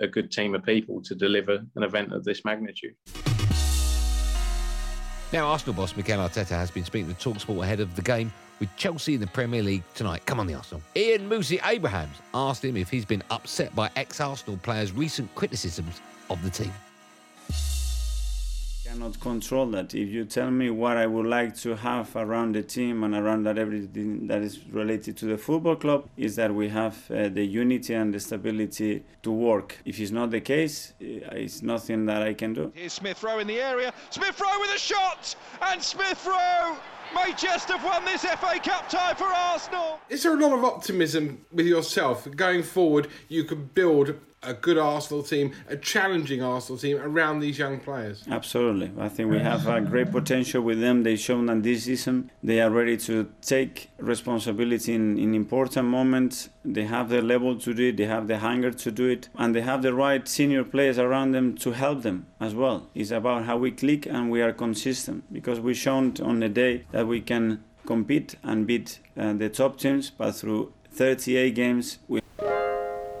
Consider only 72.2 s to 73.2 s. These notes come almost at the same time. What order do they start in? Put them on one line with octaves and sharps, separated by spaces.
D#5 G#4 D5 F5 C5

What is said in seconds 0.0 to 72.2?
a good team of people to deliver an event of this magnitude. Now, Arsenal boss Mikel Arteta has been speaking to Talksport ahead of the game with Chelsea in the Premier League tonight. Come on, the Arsenal. Ian Moosey Abrahams asked him if he's been upset by ex-Arsenal players' recent criticisms of the team. Cannot control that. If you tell me what I would like to have around the team and around that everything that is related to the football club is that we have uh, the unity and the stability to work. If it's not the case, uh, it's nothing that I can do. Here's Smith Rowe in the area. Smith Rowe with a shot, and Smith Rowe may just have won this FA Cup tie for Arsenal. Is there a lot of optimism with yourself going forward? You can build a good Arsenal team, a challenging Arsenal team around these young players. Absolutely. I think we have a great potential with them. They've shown that this season they are ready to take responsibility in, in important moments. They have the level to do it, they have the hunger to do it, and they have the right senior players around them to help them as well. It's about how we click and we are consistent because we shown on the day that we can compete and beat uh, the top teams, but through 38 games, we